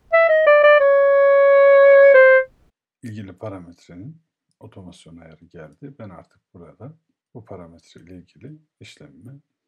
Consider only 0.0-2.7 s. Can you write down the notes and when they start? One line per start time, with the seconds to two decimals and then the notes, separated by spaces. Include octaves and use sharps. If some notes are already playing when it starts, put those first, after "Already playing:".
0.13 E5
0.29 D#5
0.46 D5
0.64 D5
0.80 C#5
2.14 C5